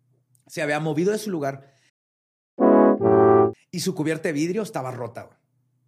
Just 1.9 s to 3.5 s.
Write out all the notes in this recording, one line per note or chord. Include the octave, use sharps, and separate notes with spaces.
G#3 B3 C#4 E4 F#4
F#2 A2 F#3 G4